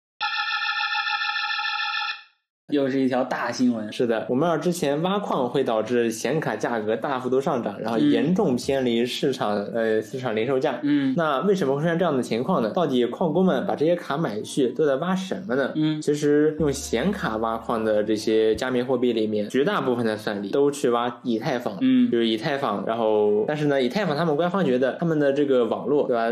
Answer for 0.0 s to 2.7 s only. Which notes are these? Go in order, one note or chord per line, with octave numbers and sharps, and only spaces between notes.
G#5 A5 E6 F6 A6